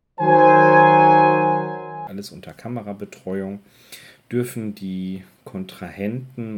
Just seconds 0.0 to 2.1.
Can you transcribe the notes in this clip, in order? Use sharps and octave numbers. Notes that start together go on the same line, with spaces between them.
D#3 F#3 C5 G#5